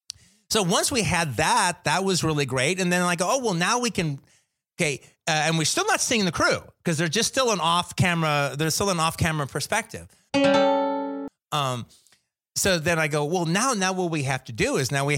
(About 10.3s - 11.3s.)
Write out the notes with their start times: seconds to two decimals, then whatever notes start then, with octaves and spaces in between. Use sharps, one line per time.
10.34 C#4
10.44 G3
10.54 A4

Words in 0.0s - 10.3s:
So once we had that, that was really great. And then like, oh well, now we can. Okay, uh, and we're still not seeing the crew because they're just still an off camera. There's still an off camera perspective.